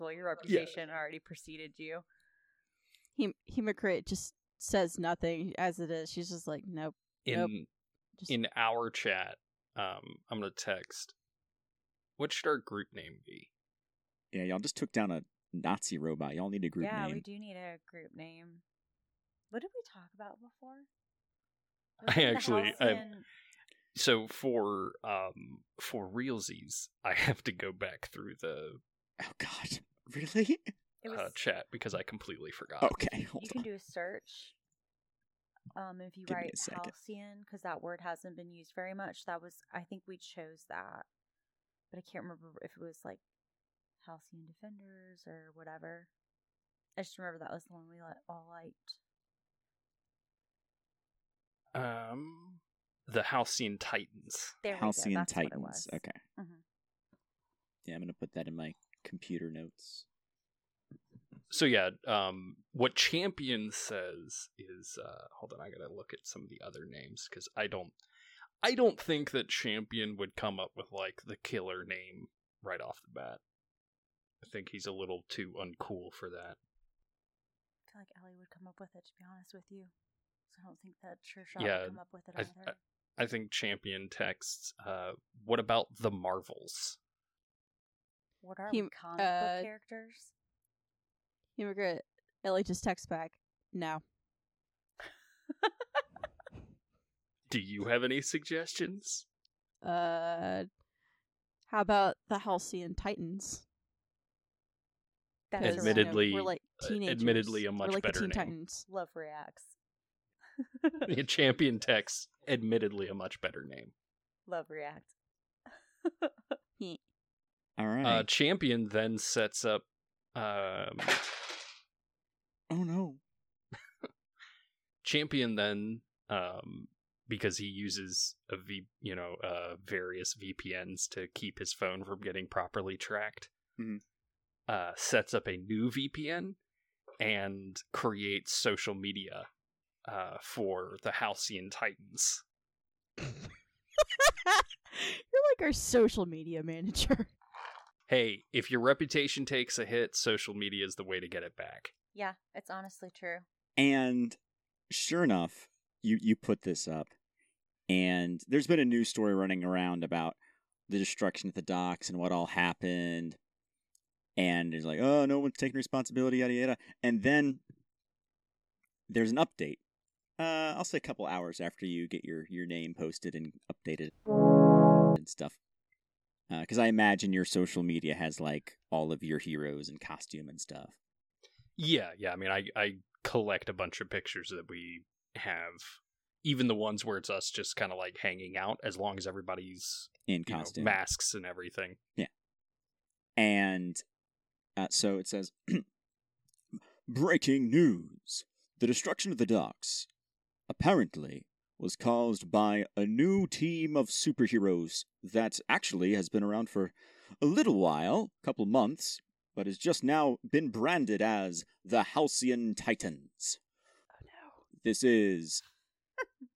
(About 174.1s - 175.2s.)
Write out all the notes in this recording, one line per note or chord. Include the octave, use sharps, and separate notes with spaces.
C#3 E3 G#3 C#4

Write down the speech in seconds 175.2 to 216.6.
and stuff. Because I imagine your social media has like all of your heroes and costume and stuff. Yeah, yeah. I mean, I I collect a bunch of pictures that we have, even the ones where it's us just kind of like hanging out, as long as everybody's In you know, costume. masks and everything. Yeah. And uh, so it says Breaking news. The destruction of the docks apparently was caused by a new team of superheroes that actually has been around for a little while, couple months, but has just now been branded as the Halcyon Titans. Oh no. This is